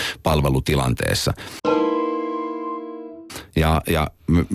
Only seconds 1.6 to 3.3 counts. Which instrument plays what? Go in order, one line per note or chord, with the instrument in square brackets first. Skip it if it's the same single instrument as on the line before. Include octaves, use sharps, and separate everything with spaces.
[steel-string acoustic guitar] A#3 E4 [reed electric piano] D#4 [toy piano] B4 A5 [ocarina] C6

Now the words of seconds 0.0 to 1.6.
palvelutilanteessa.